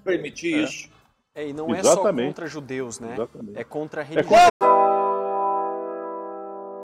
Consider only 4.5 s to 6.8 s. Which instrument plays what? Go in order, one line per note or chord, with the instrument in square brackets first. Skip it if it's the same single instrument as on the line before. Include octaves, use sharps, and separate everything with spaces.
[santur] G3 B3 E4 D#5